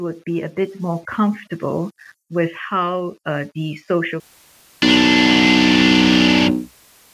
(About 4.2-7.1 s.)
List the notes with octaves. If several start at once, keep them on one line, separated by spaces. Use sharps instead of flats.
B1 F#2 D4